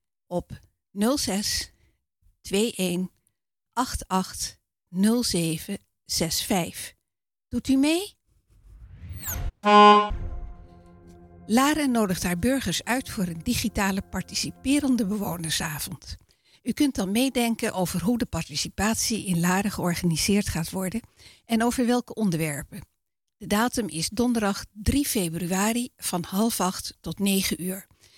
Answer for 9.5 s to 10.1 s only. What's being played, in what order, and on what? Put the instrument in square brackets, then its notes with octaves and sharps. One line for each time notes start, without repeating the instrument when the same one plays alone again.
[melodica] G#3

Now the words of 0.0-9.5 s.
op 06 21 88 07 65. Doet u mee?